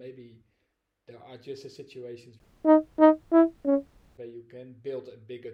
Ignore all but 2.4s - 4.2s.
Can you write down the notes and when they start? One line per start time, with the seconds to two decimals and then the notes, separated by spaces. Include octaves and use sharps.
2.66 D#4
2.99 D#4
3.32 E4
3.66 C#4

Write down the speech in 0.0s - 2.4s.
maybe there are just situations